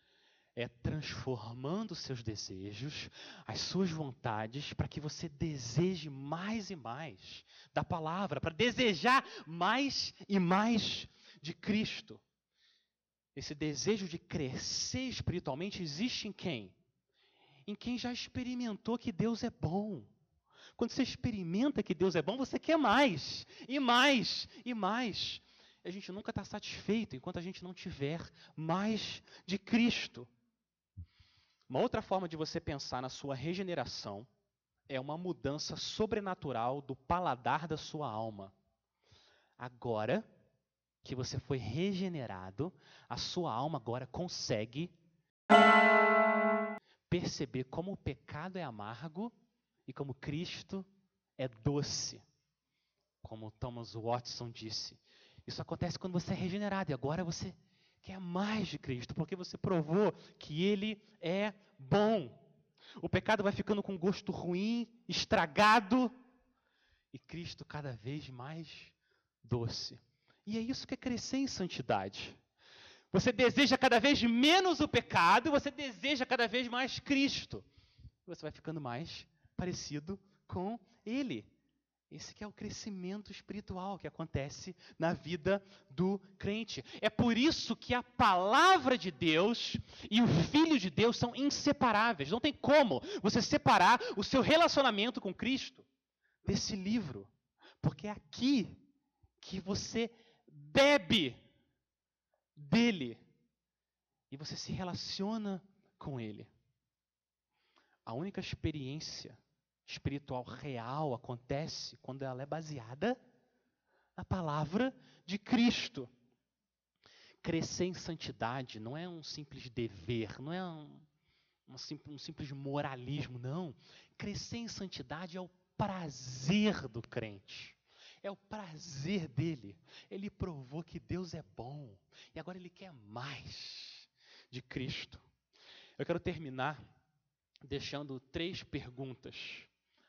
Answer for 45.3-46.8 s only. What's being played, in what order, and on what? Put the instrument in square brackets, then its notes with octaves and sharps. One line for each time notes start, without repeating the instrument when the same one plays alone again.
[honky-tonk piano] G#3 A3 E5 F5 F#7